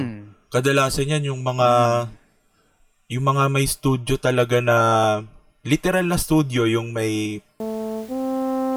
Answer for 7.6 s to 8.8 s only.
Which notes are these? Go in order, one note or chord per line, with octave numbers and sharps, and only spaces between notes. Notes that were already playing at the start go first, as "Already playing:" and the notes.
Already playing: A3
C4